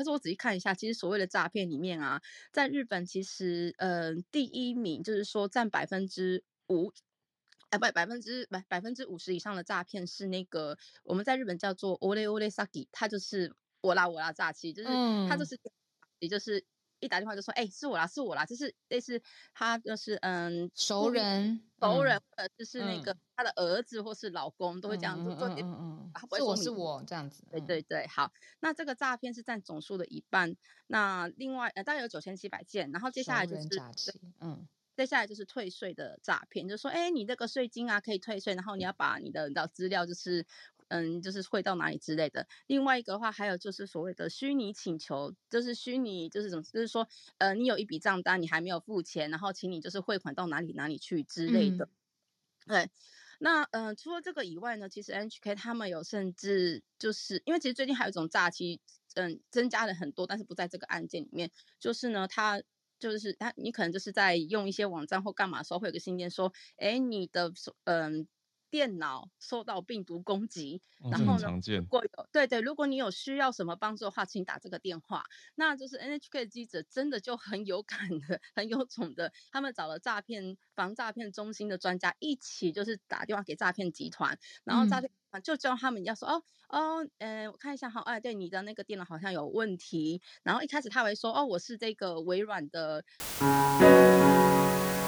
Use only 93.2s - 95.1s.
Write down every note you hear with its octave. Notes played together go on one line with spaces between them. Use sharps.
C#3
F#3 C#4 B4 D#5
C#3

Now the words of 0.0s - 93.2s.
可是我仔细看一下，其实所谓的诈骗里面啊，在日本其实呃，第一名就是说占百分之五，哎，不，百分之百百分之五十以上的诈骗是那个我们在日本叫做 ole ole saki，它就是。我啦我啦诈欺，就是他就是，也、嗯、就是一打电话就说，哎、欸，是我啦是我啦，就是类似他就是嗯熟人熟人，或者就是那个。他的儿子或是老公都会这样子做，嗯嗯嗯，是我是我这样子，对对对，好，那这个诈骗是占总数的一半，那另外呃大概有九千七百件，然后接下来就是诈欺，嗯。接下来就是退税的诈骗，就是说，哎，你这个税金啊可以退税，然后你要把你的你的资料，就是，嗯，就是汇到哪里之类的。另外一个的话，还有就是所谓的虚拟请求，就是虚拟就是怎么，就是说，呃，你有一笔账单，你还没有付钱，然后请你就是汇款到哪里哪里去之类的。嗯、对，那呃，除了这个以外呢，其实 NHK 他们有甚至就是因为其实最近还有一种诈欺，嗯，增加了很多，但是不在这个案件里面，就是呢，他。就是他，你可能就是在用一些网站或干嘛的时候，会有个信件说，哎，你的嗯电脑受到病毒攻击，哦、然后呢。如果有对对，如果你有需要什么帮助的话，请打这个电话。那就是 NHK 的记者真的就很有感的、很有种的，他们找了诈骗防诈骗中心的专家一起，就是打电话给诈骗集团，然后诈骗。嗯就叫他们要说哦哦，嗯、呃，我看一下哈，哎，对，你的那个电脑好像有问题。然后一开始他会说哦，我是这个微软的